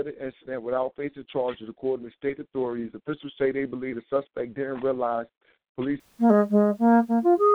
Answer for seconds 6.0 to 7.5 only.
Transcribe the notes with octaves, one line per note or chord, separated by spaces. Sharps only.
A#3
G#3
G#3
A#3
A#3
F4
G#4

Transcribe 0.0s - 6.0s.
of the incident without facing charges, according to state authorities. Officials say they believe the suspect didn't realize police